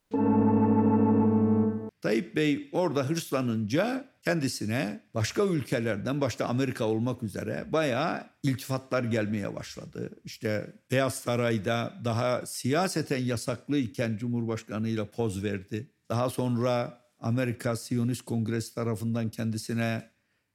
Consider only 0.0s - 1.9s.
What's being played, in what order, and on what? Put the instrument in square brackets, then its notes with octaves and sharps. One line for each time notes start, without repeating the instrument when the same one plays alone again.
[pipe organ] G#2 A3 [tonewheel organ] C#4 A#4 A5